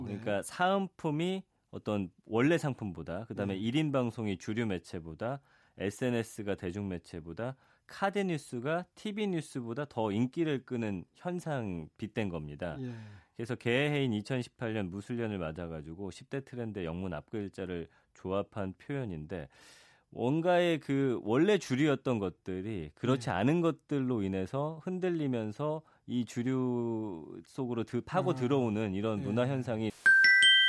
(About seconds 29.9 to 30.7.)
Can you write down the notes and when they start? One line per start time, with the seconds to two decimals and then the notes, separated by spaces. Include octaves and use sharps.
30.06 G6
30.24 B6
30.43 G7